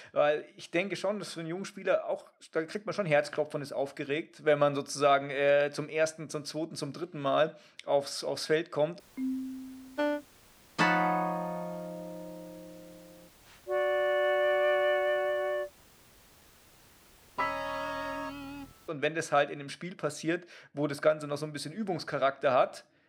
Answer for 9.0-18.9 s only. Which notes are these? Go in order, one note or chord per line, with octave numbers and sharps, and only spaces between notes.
C4
D4
F3 D#4 C#5 F#5 A5 B5
F#4 D5
E1 C#4 C#5 D#5 A#5 B5 E6 B6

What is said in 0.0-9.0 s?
Weil ich denke schon, dass für einen jungen Spieler auch, da kriegt man schon Herzklopfen und ist aufgeregt, wenn man sozusagen äh, zum ersten, zum zweiten, zum dritten Mal aufs, aufs Feld kommt.